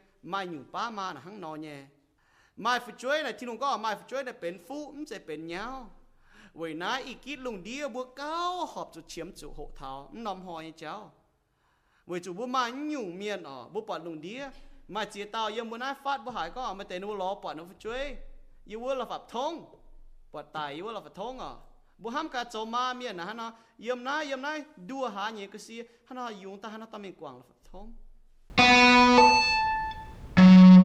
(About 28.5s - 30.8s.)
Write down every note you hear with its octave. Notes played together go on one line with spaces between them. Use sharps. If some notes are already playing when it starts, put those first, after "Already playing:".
B3
A5
F#3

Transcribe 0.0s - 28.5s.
Mà nhủ ba mà là hăng nọ nhé. Mà phụ chuối là thiên hùng có mà phụ chuối là bên phụ nó sẽ bên nhau. Vậy nãy ý kít lùng đi bùa cao họp cho chiếm chủ hộ thảo nằm hỏi cháu vậy chủ bố mà nhung miền ở, bố bỏ lùng đĩa. Mà chỉ tao yêu muốn ai phát, bố hải có, mà tên nó lo bỏ nó phải chơi yêu bữa là pháp thông. Bỏ tài yêu là pháp thông à bố ham cả chỗ mà miền nè nó yếm nai yếm nai, đua hà nhỉ cái gì nó dùng ta nó ta mình quảng là pháp thông.